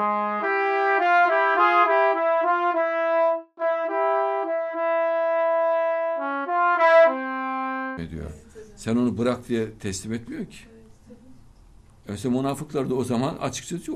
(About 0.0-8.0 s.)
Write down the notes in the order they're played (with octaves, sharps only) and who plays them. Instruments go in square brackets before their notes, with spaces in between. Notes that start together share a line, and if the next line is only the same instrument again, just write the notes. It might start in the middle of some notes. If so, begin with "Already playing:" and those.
Already playing: [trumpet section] G#3
E4 G4
F4
E4 G4
F4 G#4
E4 G4
E4
F4
E4
E4
E4 G4
E4
E4
C#4
F4
E4
C4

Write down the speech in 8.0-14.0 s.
ediyor. Sen onu bırak diye teslim etmiyor ki. Mesela münafıklar da o zaman açıkçası